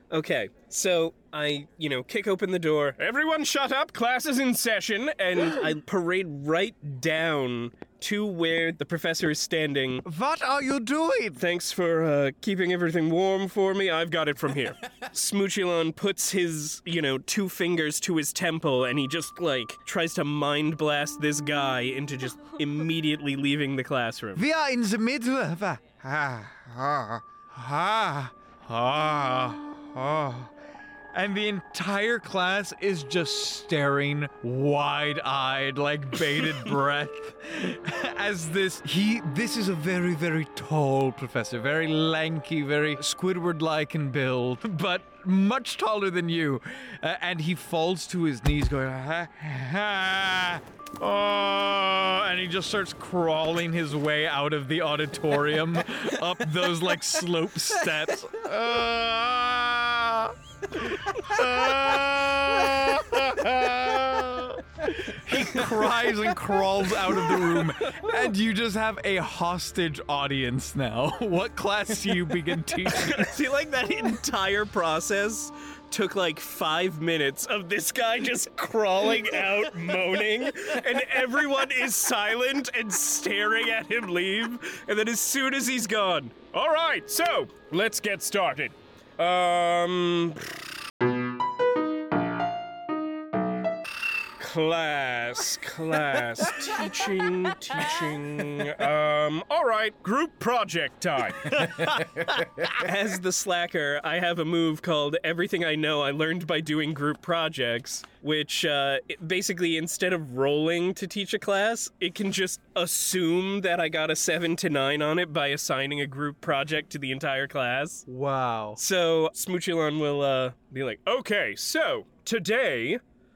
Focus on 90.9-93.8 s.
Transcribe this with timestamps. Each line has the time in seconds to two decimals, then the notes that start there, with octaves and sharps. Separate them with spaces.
91.01 B2
91.40 B5
91.59 B4
91.76 D#4
92.12 A#1
92.40 F5
92.89 D#4
93.33 B1
93.64 E5